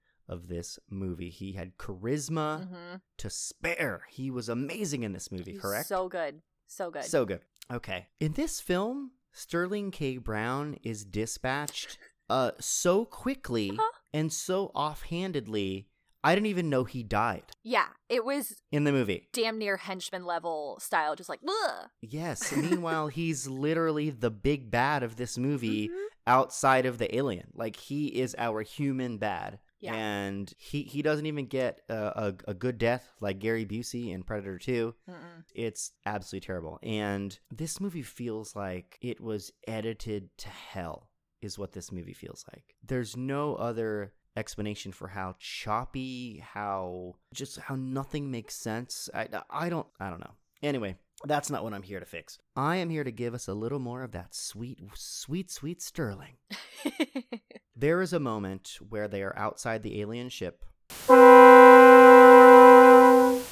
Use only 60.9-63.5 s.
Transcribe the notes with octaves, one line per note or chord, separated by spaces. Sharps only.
C4 B4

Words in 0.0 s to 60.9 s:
of this movie. He had charisma hmm to spare. He was amazing in this movie, correct? So good. So good. So good. Okay. In this film, Sterling K. Brown is dispatched uh so quickly Uh-huh. and so offhandedly. I didn't even know he died yeah, it was in the movie. damn near henchman level style, just like, Ugh. Yes. Meanwhile, he's literally the big bad of this movie Mhm. outside of the alien. Like he is our human bad. Yeah. And he, he doesn't even get a, a, a good death like Gary Busey in Predator 2. Mm-mm. It's absolutely terrible. And this movie feels like it was edited to hell, is what this movie feels like. There's no other explanation for how choppy, how just how nothing makes sense. I, I don't I don't know. Anyway, that's not what I'm here to fix. I am here to give us a little more of that sweet, sweet, sweet Sterling. There is a moment where they are outside the alien ship,